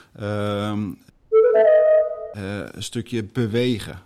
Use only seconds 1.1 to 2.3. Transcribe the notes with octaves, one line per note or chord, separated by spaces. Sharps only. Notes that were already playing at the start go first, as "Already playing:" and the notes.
A4
B4
E5
D#5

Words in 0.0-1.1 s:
Uh,